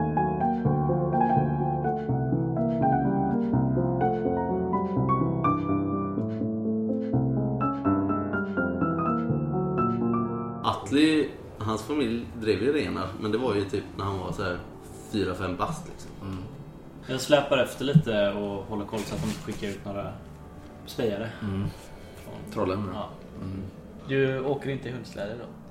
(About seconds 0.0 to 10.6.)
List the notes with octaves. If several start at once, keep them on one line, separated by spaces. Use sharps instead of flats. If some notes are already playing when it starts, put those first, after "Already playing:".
Already playing: D#2 A3 G#5
F#3 G#5
A#3 G5
D2
F3
A#3 G5
G#5
G5
D2
F3
A3 F#5
C2
E3
A#3 E5
C#2 G5
F#5
G3
A#3
C2
F3
A3 F#5
F2
A#5
F#3
G3 B5
C2
C#6
E3
G2 D6
G2
G3
A2
A2
A3
C4
C2
G#3
C#4 E6
G2 E6
G#3 E6
G3 F6
F2 F6
E3 E6
D#6
A#3 E6
D2
F#3
A#2 E6
A#2
D6
A#3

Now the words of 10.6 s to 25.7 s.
Atli, hans familj drev ju renar, men det var ju typ när han var så här 4-5 bast liksom. Jag släpar efter lite och håller koll så att de inte skickar ut några spejare. Mm. Från... Trollen. Ja. Du åker inte i hundsläde då?